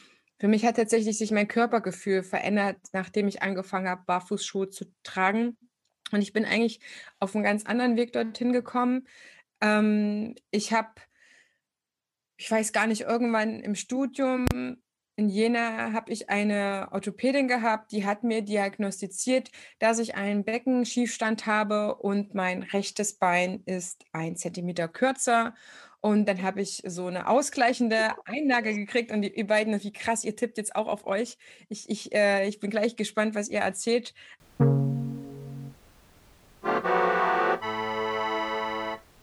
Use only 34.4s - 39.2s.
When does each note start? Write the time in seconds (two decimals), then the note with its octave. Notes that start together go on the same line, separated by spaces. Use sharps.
34.60 C#3 A#3
36.64 B2 D3 F#3 A3 F4 G4
36.83 F3 F#3 A3 B3 F#4 G4
37.61 A2 A3 A4 B5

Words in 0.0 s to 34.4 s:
Für mich hat tatsächlich sich mein Körpergefühl verändert, nachdem ich angefangen habe, Barfußschuhe zu tragen. Und ich bin eigentlich auf einen ganz anderen Weg dorthin gekommen. Ähm, ich habe, ich weiß gar nicht, irgendwann im Studium in Jena habe ich eine Orthopädin gehabt, die hat mir diagnostiziert, dass ich einen Beckenschiefstand habe und mein rechtes Bein ist ein Zentimeter kürzer. Und dann habe ich so eine ausgleichende Einlage gekriegt und die, ihr beiden, wie krass, ihr tippt jetzt auch auf euch. Ich, ich, äh, ich bin gleich gespannt, was ihr erzählt.